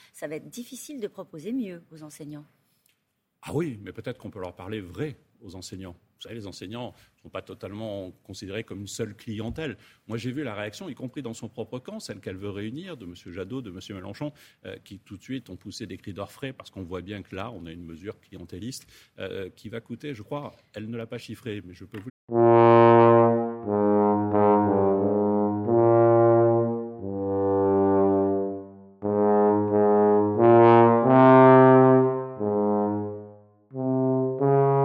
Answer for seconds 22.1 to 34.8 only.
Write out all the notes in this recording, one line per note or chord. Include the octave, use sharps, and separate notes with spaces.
A#2
G#2
G#2
G2
G#2
A#2
G2
G#2
G#2
A#2
C3
G#2
C3
C#3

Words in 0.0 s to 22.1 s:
Ça va être difficile de proposer mieux aux enseignants. Ah oui, mais peut-être qu'on peut leur parler vrai aux enseignants. Vous savez, les enseignants ne sont pas totalement considérés comme une seule clientèle. Moi, j'ai vu la réaction, y compris dans son propre camp, celle qu'elle veut réunir, de M. Jadot, de M. Mélenchon, euh, qui tout de suite ont poussé des cris d'orfraie parce qu'on voit bien que là, on a une mesure clientéliste euh, qui va coûter, je crois, elle ne l'a pas chiffré, mais je peux vous